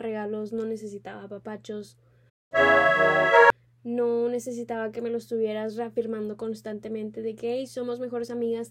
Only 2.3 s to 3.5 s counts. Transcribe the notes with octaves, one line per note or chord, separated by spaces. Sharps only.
E2 C#3 E3 C#5 E5
E2 D#3 F#3
E3 A#4 C#5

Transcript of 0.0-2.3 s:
regalos, no necesitaba papachos,